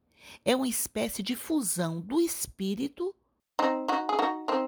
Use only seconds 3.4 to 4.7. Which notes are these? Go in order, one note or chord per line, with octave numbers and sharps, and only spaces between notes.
C4 D#4
D#4 F#4
G#4
D#4 F#4
C4 D#4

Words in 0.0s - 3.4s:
É uma espécie de fusão do espírito